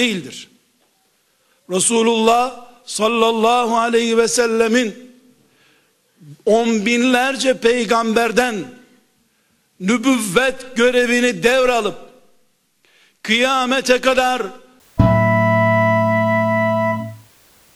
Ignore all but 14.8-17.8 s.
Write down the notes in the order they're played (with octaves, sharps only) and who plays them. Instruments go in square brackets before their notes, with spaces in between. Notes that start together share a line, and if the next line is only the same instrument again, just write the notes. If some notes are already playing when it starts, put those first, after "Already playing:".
[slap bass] A2 F#3 C#4 [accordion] E5 B5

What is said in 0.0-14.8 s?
değildir. Resulullah sallallahu aleyhi ve sellemin on binlerce peygamberden nübüvvet görevini devralıp kıyamete kadar